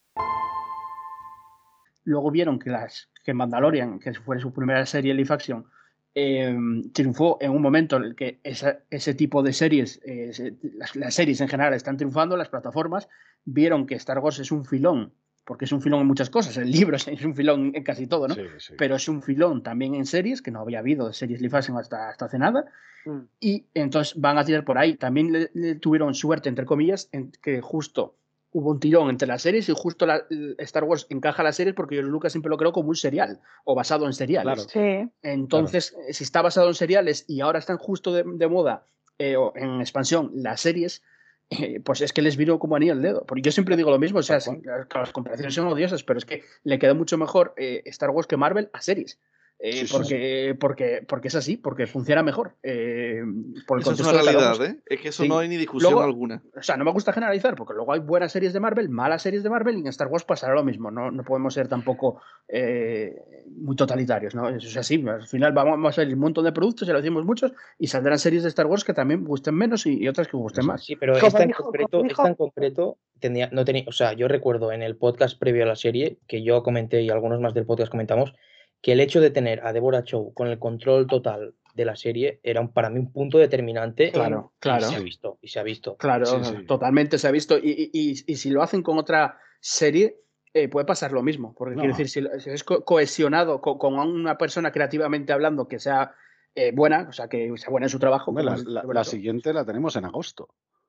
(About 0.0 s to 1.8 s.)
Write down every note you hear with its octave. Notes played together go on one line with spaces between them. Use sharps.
A5 C6